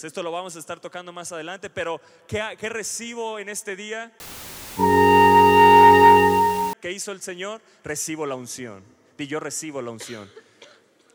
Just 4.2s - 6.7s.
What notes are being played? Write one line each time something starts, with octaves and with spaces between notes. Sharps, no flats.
F#2 G#4 A#5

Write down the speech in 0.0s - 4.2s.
Esto lo vamos a estar tocando más adelante, pero ¿qué, qué recibo en este día